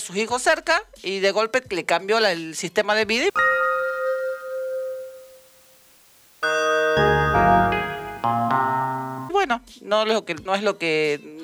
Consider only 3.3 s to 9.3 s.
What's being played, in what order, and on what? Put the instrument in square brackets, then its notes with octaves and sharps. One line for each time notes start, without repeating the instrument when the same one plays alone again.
[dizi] C5 [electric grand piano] D#6 F6 A#6
[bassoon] D#3 [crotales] D#6 F#6 G6
[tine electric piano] D2 A#5 G#6 [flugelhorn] G#4
[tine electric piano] G#1 F#3 E4 [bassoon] A#3 [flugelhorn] G#5
[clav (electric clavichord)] G#4
A#2
C3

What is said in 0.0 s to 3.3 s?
a sus hijos cerca y de golpe le cambió la- el sistema de vida y